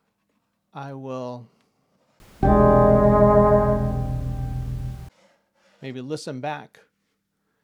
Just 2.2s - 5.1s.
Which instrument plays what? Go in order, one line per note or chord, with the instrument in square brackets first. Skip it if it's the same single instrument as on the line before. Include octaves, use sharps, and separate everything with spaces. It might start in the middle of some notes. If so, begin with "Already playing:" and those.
[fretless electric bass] E1 C2 [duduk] G#3 [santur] G4 D5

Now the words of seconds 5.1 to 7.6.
maybe listen back